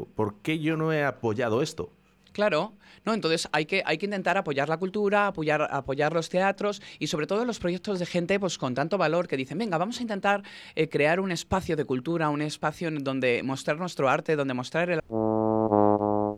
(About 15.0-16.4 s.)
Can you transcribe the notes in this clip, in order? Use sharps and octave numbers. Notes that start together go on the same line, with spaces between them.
A2
G#2
G#2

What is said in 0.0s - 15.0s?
¿Por qué yo no he apoyado esto? Claro, no, entonces hay que, hay que intentar apoyar la cultura, apoyar, apoyar los teatros y sobre todo los proyectos de gente pues, con tanto valor que dicen, venga, vamos a intentar eh, crear un espacio de cultura, un espacio donde mostrar nuestro arte, donde mostrar el